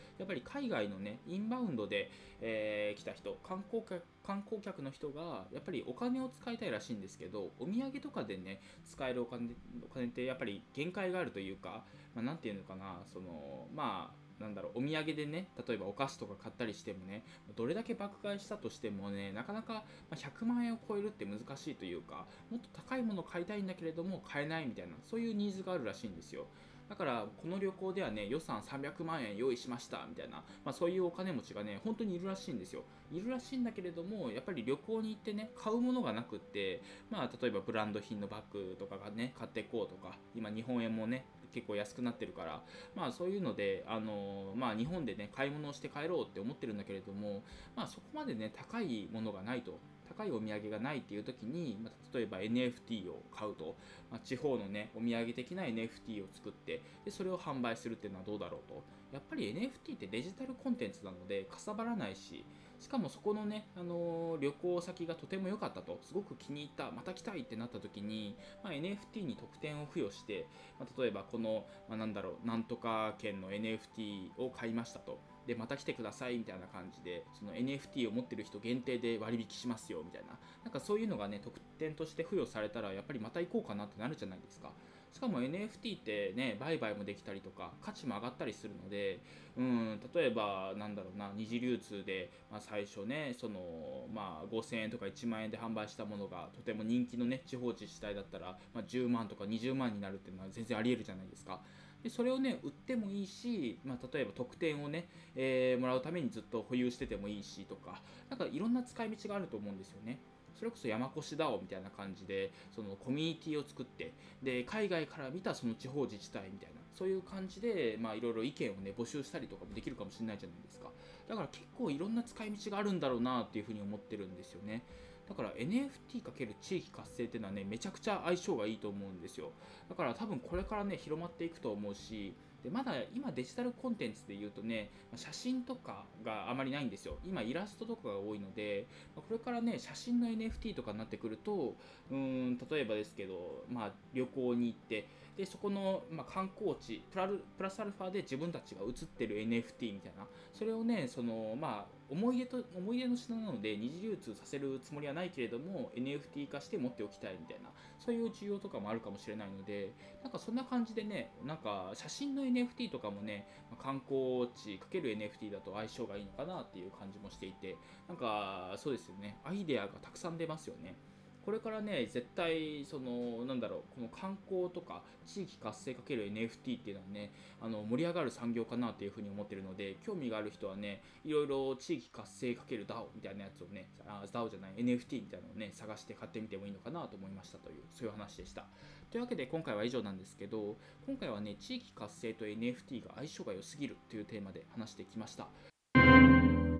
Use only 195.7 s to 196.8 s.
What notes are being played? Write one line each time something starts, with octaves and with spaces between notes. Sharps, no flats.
E2 D3 G#3 C4